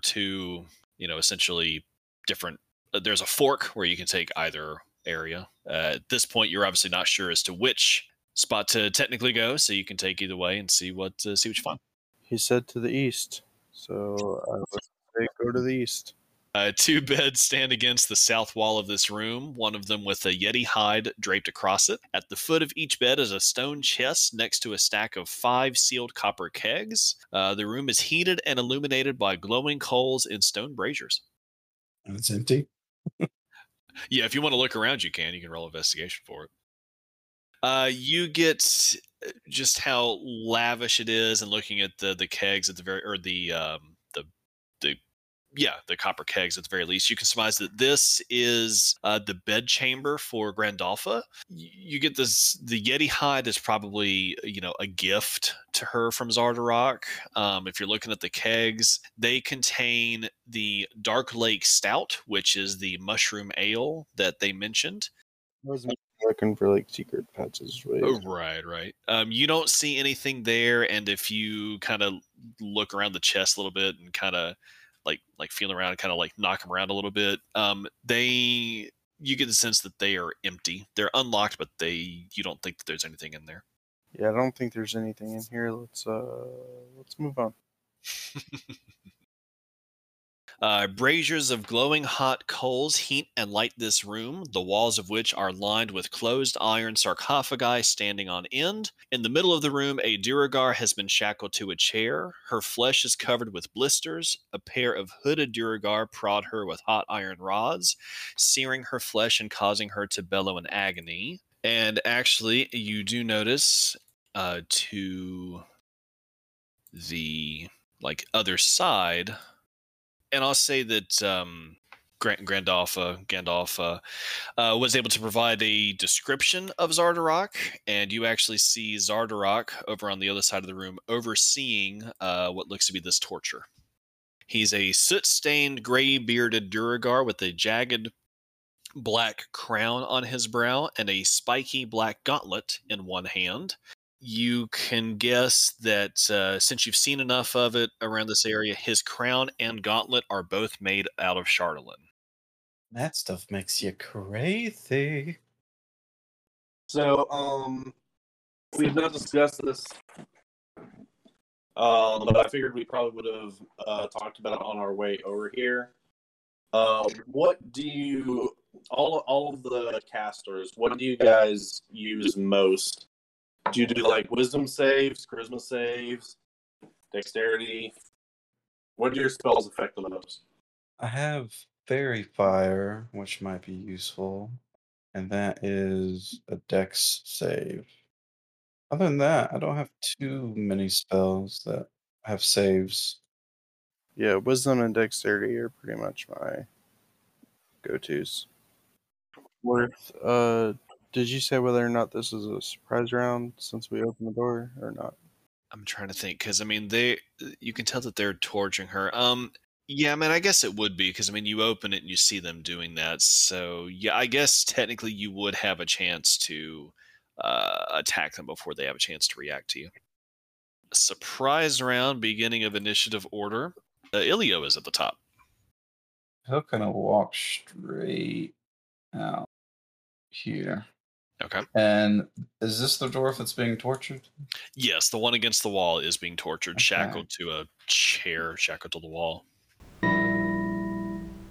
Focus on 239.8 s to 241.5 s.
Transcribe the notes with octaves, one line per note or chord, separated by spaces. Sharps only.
A#1 G3 E4 B5 A#6